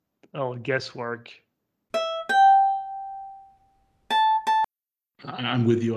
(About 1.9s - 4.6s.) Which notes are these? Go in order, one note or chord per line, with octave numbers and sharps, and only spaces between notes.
E5
G5
A5
A5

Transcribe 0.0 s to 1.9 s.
oh guesswork.